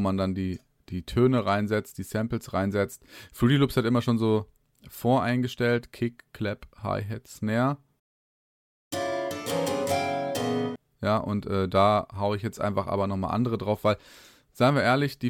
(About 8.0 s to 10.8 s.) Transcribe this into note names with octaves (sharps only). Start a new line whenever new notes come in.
C#3 D4 E4 F4
D4 A4
E3 F3 C#4 D#4 A#4 C5
C#3 G3 B3 C4 D4
C#3 F#3 E4 F5 G5
E2 A#2 C#3 B3 D#5